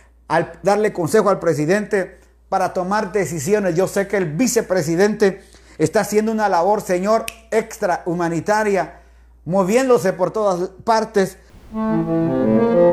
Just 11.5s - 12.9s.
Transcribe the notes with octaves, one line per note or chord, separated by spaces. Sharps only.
A3
E3
E3
C3
A2
A#3
F3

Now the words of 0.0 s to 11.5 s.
al, darle consejo al presidente para tomar decisiones. Yo sé que el vicepresidente está haciendo una labor, Señor, extra humanitaria, moviéndose por todas partes.